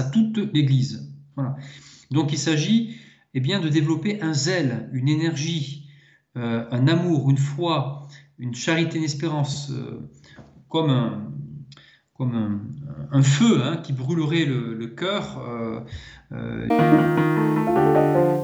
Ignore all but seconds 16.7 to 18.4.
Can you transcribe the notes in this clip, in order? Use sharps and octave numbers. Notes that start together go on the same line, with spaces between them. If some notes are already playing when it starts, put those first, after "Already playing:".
Already playing: A#3 D#4
D#3 F4
D#4
D#3 F4
D#3
A3
A3
F4
D3 G4
A4
D3 D#5
F3 C5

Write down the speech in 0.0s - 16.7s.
toute l'Église. Voilà. Donc il s'agit eh bien, de développer un zèle, une énergie, un amour, une foi, une charité, une espérance, comme un, feu hein, qui brûlerait le, cœur euh, euh,